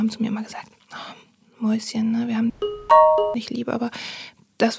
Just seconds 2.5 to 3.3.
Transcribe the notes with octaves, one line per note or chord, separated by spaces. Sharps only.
G#4
D#5 A#5 C#6
G#4